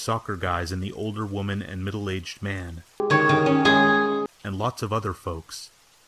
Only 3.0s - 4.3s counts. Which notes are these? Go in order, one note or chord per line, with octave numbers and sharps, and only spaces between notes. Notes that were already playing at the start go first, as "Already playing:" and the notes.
Already playing: G#3 G4
D#3 C#5
D#3
C#4
G#3 G#4